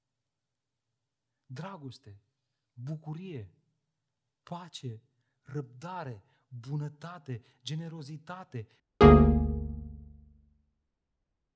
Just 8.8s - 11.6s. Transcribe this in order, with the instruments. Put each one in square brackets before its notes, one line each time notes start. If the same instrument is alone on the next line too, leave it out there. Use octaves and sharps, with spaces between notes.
[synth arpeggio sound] G1 D2 A#3 G#4